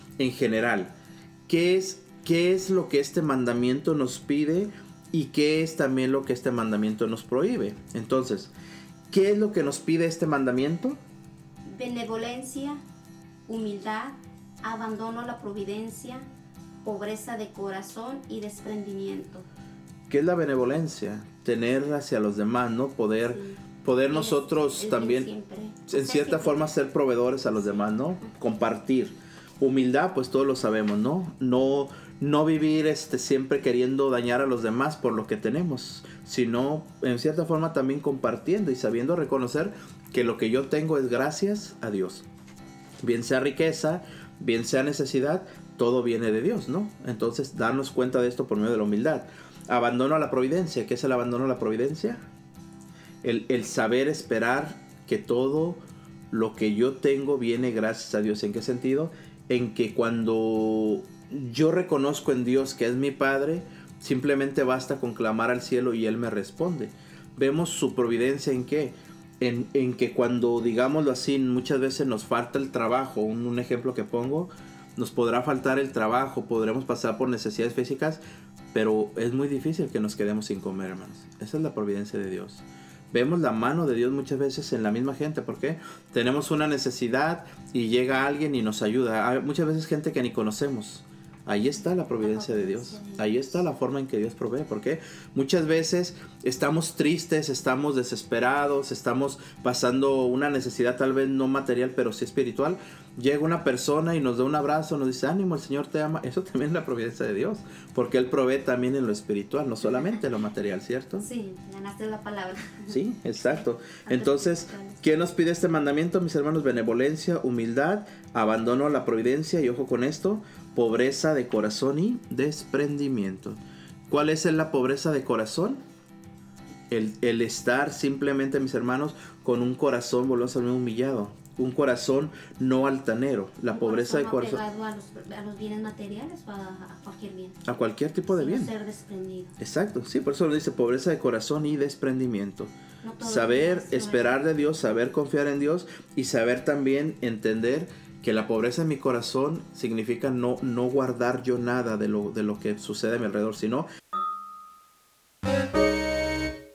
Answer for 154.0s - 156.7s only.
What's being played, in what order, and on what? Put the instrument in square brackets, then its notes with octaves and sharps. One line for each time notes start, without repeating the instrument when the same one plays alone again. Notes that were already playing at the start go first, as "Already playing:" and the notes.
[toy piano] D#6 E6
[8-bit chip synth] G2 C4 C#4
[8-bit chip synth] C2 D#4 C#7 [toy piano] G#4 A4 C#5